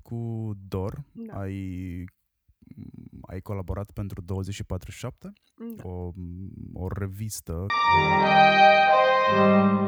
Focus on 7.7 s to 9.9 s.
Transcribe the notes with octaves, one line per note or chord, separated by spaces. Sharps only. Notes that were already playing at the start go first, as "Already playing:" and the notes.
Already playing: A#5 D6
F2 D#3 G3
D#5 G5
C5 D#5
G#2 D#3 G3